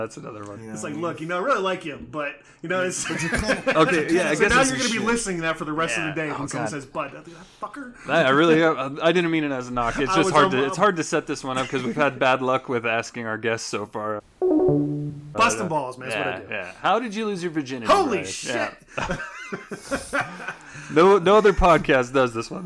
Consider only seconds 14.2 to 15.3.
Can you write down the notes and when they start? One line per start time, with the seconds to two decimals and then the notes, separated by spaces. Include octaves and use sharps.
14.42 F#4
14.51 D#4
14.59 F#4
14.68 D3